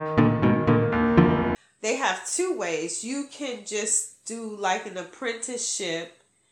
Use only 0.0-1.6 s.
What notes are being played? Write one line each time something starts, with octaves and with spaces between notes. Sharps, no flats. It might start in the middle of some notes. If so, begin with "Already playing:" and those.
Already playing: D#3
A#2 D3 D#3
G#2 B2 D#3
A#2 D3 A#3
D#2
F1 D3 F3